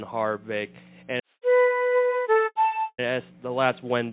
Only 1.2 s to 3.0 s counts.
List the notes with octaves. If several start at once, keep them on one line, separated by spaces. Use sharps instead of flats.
B4
A4
A5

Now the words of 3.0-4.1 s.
as the laps went